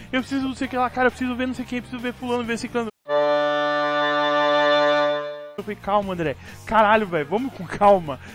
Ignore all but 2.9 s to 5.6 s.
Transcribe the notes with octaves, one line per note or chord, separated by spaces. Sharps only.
D3 D5